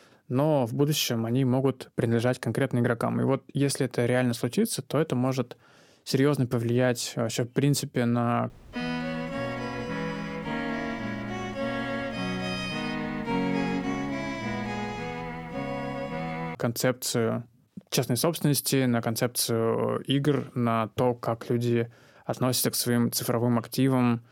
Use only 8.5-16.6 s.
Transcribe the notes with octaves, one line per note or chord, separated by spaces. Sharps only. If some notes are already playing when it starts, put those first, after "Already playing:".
E3 B3 D#5
C#5
B2 A#3 C#4 C#5
B4
E3 G#3 C#4
D#3 A#3 C#4 A#4
E4
A#2 G#3 C#4
F#4
B2 A#3 C#4 C#5
B2 F#3 C#4 D#5
D#5
D#3 G#3 B3
C#3 F#3 A#3 C#4 A#4
G#4
C#3 G#3 C#4 F#4
E4
A#2 G#3 B3
G#4
E3 B3
C#3 G#3 B3 C#5
E3 B3